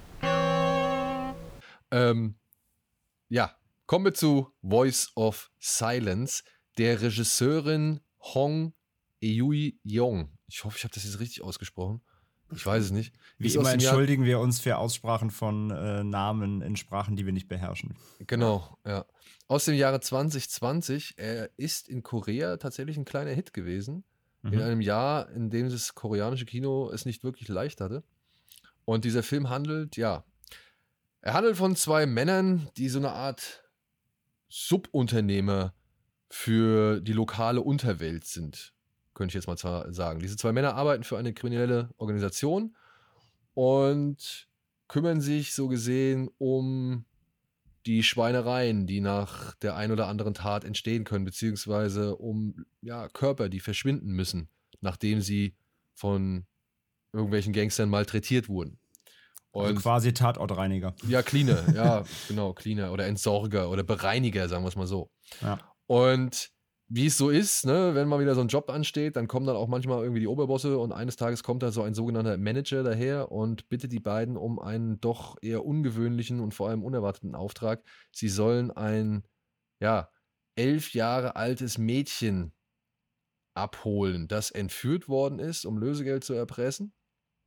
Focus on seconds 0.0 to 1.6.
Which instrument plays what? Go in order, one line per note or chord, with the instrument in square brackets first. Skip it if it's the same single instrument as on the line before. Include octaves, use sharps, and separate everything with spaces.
[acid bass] E3 [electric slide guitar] C4 [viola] C#5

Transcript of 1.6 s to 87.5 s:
Ähm, ja, kommen wir zu Voice of Silence, der Regisseurin Hong Eui Yong. Ich hoffe, ich habe das jetzt richtig ausgesprochen. Ich weiß es nicht. Wie Ist immer dem Jahr- entschuldigen wir uns für Aussprachen von äh, Namen in Sprachen, die wir nicht beherrschen. Genau, ja. Aus dem Jahre 2020. Er ist in Korea tatsächlich ein kleiner Hit gewesen. In einem Jahr, in dem das koreanische Kino es nicht wirklich leicht hatte. Und dieser Film handelt, ja, er handelt von zwei Männern, die so eine Art Subunternehmer für die lokale Unterwelt sind. Könnte ich jetzt mal zwar sagen. Diese zwei Männer arbeiten für eine kriminelle Organisation und kümmern sich so gesehen um die Schweinereien, die nach der ein oder anderen Tat entstehen können, beziehungsweise um ja, Körper, die verschwinden müssen, nachdem sie von irgendwelchen Gangstern malträtiert wurden. Und Also quasi Tatortreiniger. ja, Cleaner, ja, genau, Cleaner oder Entsorger oder Bereiniger, sagen wir es mal so. Ja. Und wie es so ist, ne, wenn mal wieder so ein Job ansteht, dann kommen dann auch manchmal irgendwie die Oberbosse und eines Tages kommt da so ein sogenannter Manager daher und bittet die beiden um einen doch eher ungewöhnlichen und vor allem unerwarteten Auftrag. Sie sollen ein, ja, elf Jahre altes Mädchen abholen, das entführt worden ist, um Lösegeld zu erpressen.